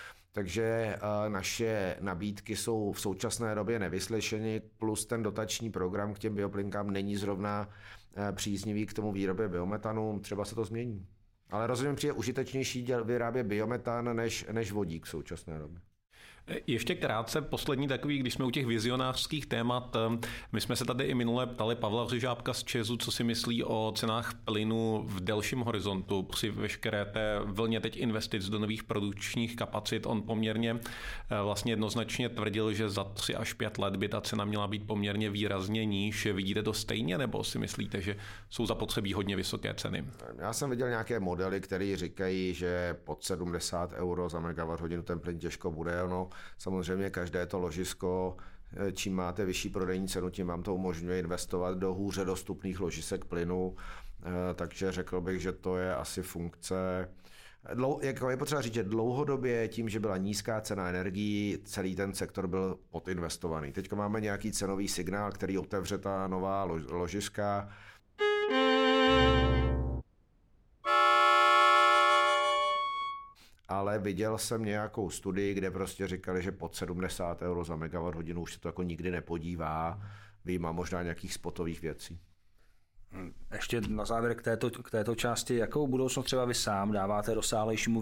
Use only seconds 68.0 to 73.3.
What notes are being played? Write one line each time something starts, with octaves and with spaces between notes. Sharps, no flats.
G#4
C4 A4
C2 A#2
F4 G#4 D5 C#6 E6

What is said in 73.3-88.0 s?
ale viděl jsem nějakou studii, kde prostě říkali, že pod 70 euro za megawatt hodinu už se to jako nikdy nepodívá výjima možná nějakých spotových věcí. Ještě na závěr k této, k této části, jakou budoucnost třeba vy sám dáváte rozsálejšímu